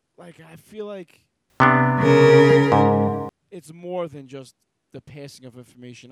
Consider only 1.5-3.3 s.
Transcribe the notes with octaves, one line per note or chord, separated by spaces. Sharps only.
C3 B3 D4
C#3 A#4
G#2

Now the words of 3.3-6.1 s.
it's more than just the passing of information.